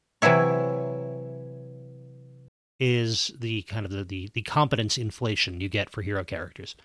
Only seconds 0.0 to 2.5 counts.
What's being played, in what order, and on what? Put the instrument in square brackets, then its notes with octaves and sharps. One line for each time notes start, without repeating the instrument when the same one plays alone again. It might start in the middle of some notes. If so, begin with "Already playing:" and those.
[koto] C3 E3 F#3 E4 C#5